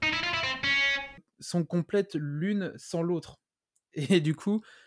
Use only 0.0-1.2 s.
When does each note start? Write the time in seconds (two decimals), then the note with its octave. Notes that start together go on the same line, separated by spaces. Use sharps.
0.03 D#4
0.13 E4
0.23 F4
0.34 E4
0.44 C4
0.64 C#4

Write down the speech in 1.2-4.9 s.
sont complètes l'une sans l'autre. Et du coup,